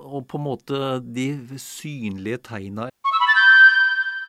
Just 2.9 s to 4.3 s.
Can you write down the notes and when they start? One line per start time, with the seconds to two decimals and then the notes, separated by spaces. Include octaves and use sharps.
3.05 C#6
3.12 E6
3.20 B5
3.28 A6
3.35 G6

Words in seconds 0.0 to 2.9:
og, på en måte de synlige tegna